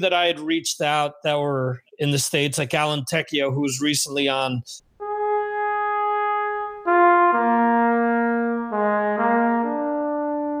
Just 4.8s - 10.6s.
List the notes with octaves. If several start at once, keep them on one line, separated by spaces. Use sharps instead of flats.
G#4
F4
A#3
G#3
A#3
D4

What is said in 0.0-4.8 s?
that I had reached out that were in the States, like Alan Tecchio, who was recently on